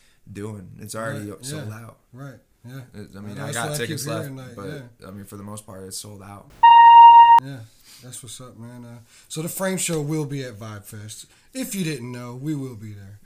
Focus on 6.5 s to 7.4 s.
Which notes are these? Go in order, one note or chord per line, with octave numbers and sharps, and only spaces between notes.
A#5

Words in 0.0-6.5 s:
doing. It's already Right, sold yeah. out. Right. Yeah. I mean, I got tickets left, like, but yeah. I mean, for the most part, it's sold out.